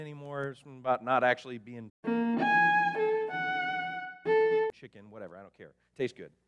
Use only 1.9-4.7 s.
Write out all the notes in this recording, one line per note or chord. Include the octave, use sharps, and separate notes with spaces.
A#3
G#5
A4
F#5
A4